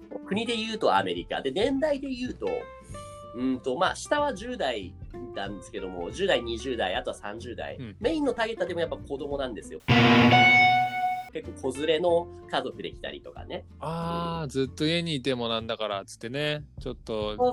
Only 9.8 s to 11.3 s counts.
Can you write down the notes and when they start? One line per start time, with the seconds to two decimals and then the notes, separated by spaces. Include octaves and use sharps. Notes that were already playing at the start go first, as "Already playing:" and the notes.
9.89 B2 A#3
10.33 F#5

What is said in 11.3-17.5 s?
結構子連れの家族で来たりとかね。ああ、ずっと家にいてもなんだから、つってね。ちょっと